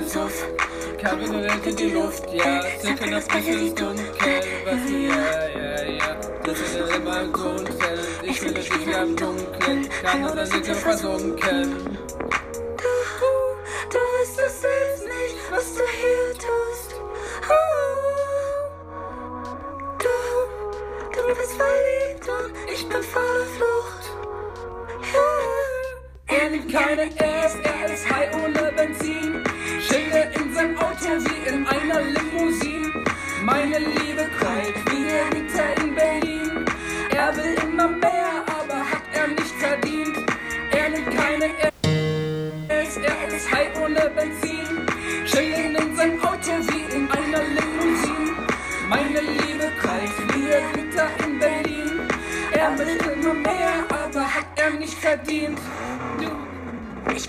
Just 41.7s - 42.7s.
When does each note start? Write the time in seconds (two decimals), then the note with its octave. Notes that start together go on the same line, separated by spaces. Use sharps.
41.84 D#3